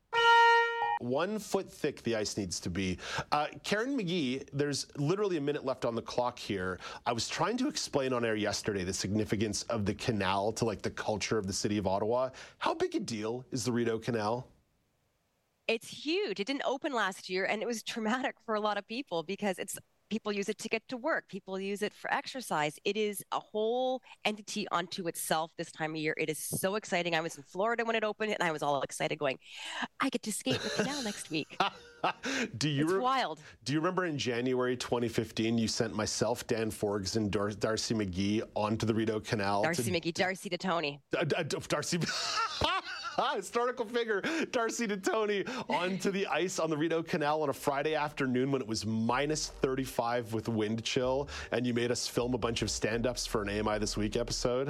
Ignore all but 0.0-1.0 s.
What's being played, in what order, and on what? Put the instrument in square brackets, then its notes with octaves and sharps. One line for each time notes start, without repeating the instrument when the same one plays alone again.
[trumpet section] A#4 [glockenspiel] A#5 F6 A#6 D#7 F#7
[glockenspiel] G#5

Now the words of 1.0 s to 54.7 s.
One foot thick the ice needs to be. Uh, Karen Magee, there's literally a minute left on the clock here. I was trying to explain on air yesterday the significance of the canal to like the culture of the city of Ottawa. How big a deal is the Rideau Canal? It's huge. It didn't open last year, and it was traumatic for a lot of people because it's people use it to get to work. People use it for exercise. It is a whole entity unto itself this time of year. It is so exciting. I was in Florida when it opened, and I was all excited, going, "I get to skate the canal next week." Do you It's re- wild. Do you remember in January 2015 you sent myself, Dan Forbes, and Dar- Darcy McGee onto the Rideau Canal? Darcy to- McGee, Darcy to Tony. Uh, uh, Darcy, historical figure, Darcy to Tony onto the ice on the Rideau Canal on a Friday afternoon when it was minus 35 with wind chill, and you made us film a bunch of stand-ups for an AMI this week episode.